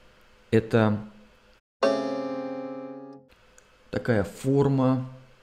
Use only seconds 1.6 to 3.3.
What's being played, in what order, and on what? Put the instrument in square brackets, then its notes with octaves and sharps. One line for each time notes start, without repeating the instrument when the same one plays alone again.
[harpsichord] C#3 G4 [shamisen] A3 C#5 [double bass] C4